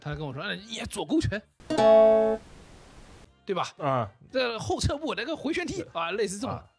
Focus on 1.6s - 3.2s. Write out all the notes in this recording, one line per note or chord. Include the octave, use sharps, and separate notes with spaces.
D#4
A3 C#4